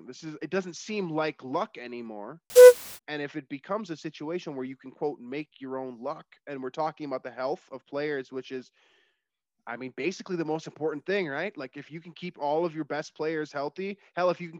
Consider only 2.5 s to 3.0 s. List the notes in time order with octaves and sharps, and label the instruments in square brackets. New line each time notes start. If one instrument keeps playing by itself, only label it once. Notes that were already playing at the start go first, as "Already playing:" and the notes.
[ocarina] B4